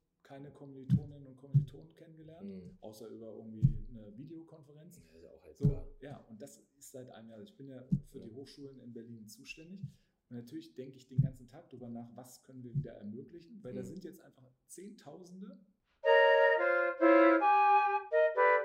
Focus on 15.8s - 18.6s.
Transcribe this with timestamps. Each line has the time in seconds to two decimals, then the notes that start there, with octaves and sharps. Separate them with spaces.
16.04 A#4 C#5 D#5 A#5
16.58 F4 C5 C#5
16.99 E4 F4 C5 C#5
17.39 G4 G#5
18.11 A#4 D#5
18.34 G4 A4 B4 D5